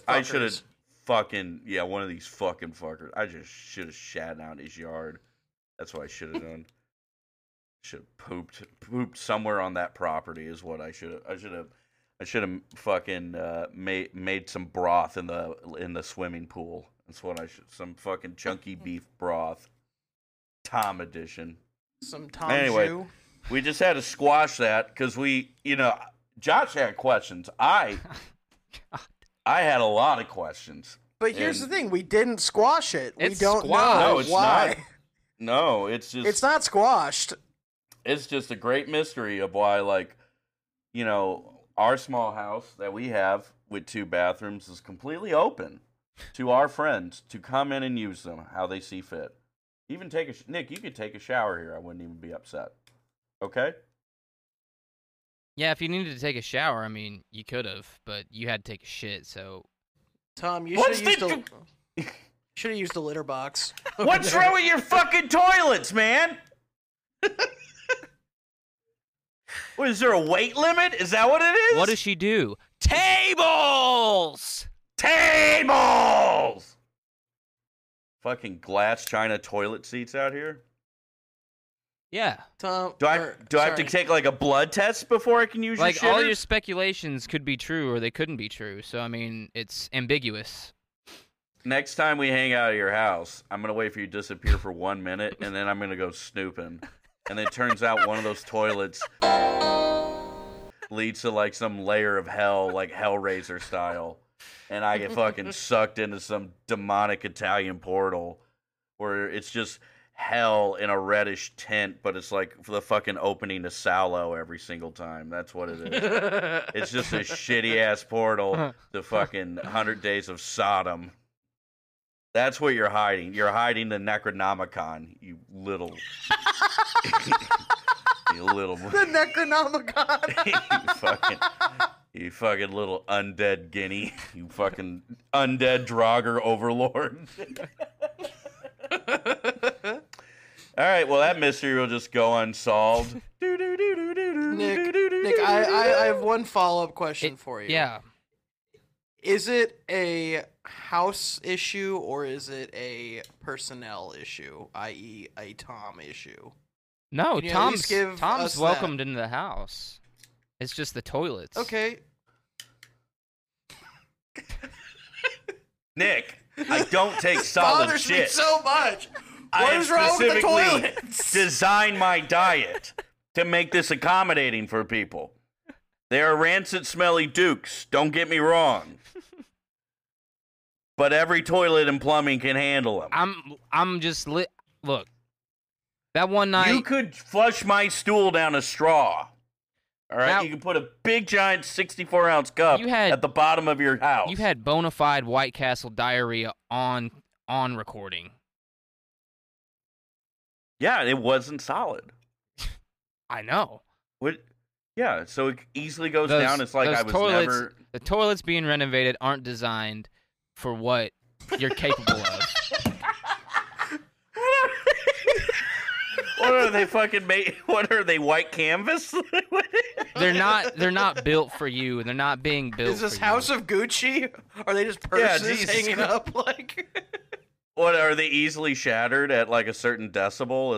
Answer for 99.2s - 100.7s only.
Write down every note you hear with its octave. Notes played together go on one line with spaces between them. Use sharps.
D#3 G3 C4 E4 F4 A#4
D#4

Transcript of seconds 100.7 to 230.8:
leads to like some layer of hell, like Hellraiser style, and I get fucking sucked into some demonic Italian portal where it's just hell in a reddish tint, but it's like for the fucking opening to Salo every single time. That's what it is. it's just a shitty ass portal to fucking Hundred Days of Sodom. That's what you're hiding. You're hiding the Necronomicon, you little, you little, the Necronomicon. you fucking, you fucking little undead guinea, you fucking undead Draugr overlord. All right, well that mystery will just go unsolved. Nick, Nick, I, I, I have one follow up question It- for you. Yeah. Is it a house issue or is it a personnel issue, i.e., a Tom issue? No, Can you at Tom's give Tom's us welcomed into the house. It's just the toilets. Okay, Nick, I don't take solid bothers me shit. so much. I What have is wrong with the specifically toilets? designed my diet to make this accommodating for people. They are rancid, smelly dukes. Don't get me wrong. But every toilet and plumbing can handle them. I'm I'm just lit. Look, that one night. you could flush my stool down a straw. All right, Now- you can put a big giant 64 ounce cup You had- at the bottom of your house. You had bona fide White Castle diarrhea on on recording. yeah, it wasn't solid. I know. What? Yeah, so it easily goes Those- down. It's like I was toilets, never. The toilets being renovated aren't designed for what you're capable of. What are they fucking made? What are they? White canvas? They're not. They're not built for you. They're not being built. Is this for House you. of Gucci? Are they just purses Jesus hanging up like? what are they easily shattered at like a certain decibel?